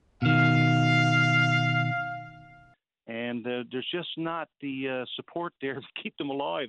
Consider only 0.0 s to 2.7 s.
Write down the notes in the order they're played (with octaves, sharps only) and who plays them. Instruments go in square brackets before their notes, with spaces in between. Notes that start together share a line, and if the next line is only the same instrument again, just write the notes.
[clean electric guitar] B2 D#3 [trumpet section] F5